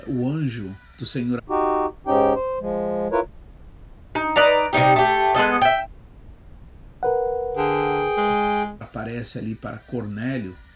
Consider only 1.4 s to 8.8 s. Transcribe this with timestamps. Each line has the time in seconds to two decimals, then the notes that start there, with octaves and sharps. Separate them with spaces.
1.49 D#4 F#4 G4
2.07 G#2 C#4 D#4 G4 G5
2.35 C5
2.61 F3 G#3
3.12 E4 F4 A#4 B4 C#5
4.15 D#4
4.36 D#4 B4 D5 A#5
4.73 C3 G3 D#4 G4
4.96 A3 G4
5.35 G#3 B3 A4 D#5
5.62 E5 G5
7.03 A#4 B4 F#5
7.57 D3 G#4 G5
8.17 G#3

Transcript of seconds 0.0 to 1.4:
o anjo do Senhor